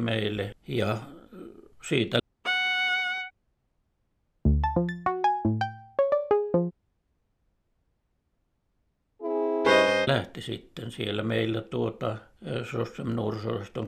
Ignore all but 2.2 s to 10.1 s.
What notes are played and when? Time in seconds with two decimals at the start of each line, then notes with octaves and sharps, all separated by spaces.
2.45 F#5
4.45 D2
4.64 A5
4.76 F3
4.89 A6
5.06 F#4
5.24 G#5
5.45 A2
5.61 G5
5.99 C#5
6.12 D5
6.31 G#4
6.54 F3
9.21 C4 E4 G#4
9.66 G2 C#4 B4 C5 D#5